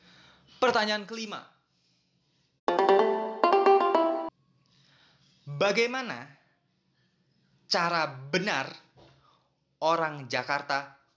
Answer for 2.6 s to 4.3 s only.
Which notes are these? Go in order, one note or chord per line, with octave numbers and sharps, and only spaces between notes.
F3
G3
G3
A3
F4
G4
G4
F4
E4